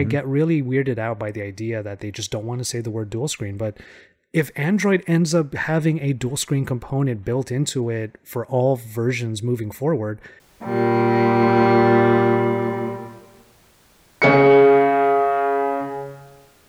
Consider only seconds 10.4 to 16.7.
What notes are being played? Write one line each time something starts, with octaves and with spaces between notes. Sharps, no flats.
A#2 G3
C#3 G#4 C#7